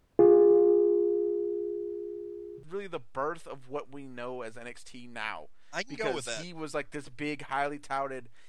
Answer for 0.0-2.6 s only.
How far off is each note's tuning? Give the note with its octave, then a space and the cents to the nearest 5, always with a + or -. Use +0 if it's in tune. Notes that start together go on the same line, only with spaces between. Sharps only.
F4 +0 G#4 -15